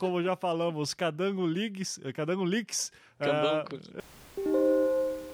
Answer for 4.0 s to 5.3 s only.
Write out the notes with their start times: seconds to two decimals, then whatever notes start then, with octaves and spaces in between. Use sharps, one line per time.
4.37 G4
4.46 D#4
4.54 C5